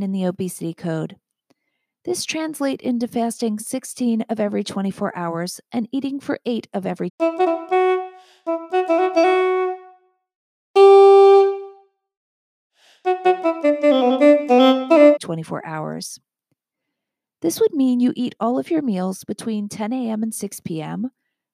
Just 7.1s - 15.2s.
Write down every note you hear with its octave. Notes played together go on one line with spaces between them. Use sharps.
E4
F#4
E4
F#4
E4
F#4
E4
F#4
E4
F#4
G4
F#4
F#4
E4
D4
D4
C4
B3
C4
D4
B3
C4
E4
D4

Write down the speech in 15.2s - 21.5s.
24 hours. This would mean you eat all of your meals between 10 a.m. and 6 p.m.,